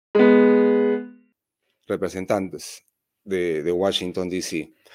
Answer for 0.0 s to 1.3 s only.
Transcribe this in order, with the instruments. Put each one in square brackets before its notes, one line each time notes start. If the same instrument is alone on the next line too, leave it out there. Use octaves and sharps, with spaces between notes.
[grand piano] G#3 B3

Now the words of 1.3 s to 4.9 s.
representantes de, Washington, D.C.